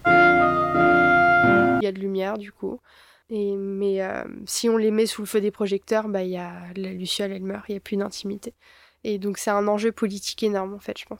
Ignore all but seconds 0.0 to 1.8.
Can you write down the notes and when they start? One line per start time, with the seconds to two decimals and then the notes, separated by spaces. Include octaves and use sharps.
0.05 F2 D3 F3 F5
0.40 D#5
0.74 F2 D3 F3 F5
1.43 C2 A#2 G3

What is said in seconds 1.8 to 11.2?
y a de lumière, du coup. Et, mais si on les met sous le feu des projecteurs, bah, y a, la luciole, elle meurt, il n'y a plus d'intimité. Et donc, c'est un enjeu politique énorme, en fait, je pense.